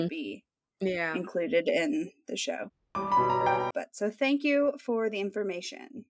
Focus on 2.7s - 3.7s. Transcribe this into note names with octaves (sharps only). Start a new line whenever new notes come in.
G3 D6
B5
B2
A#5
B2
G5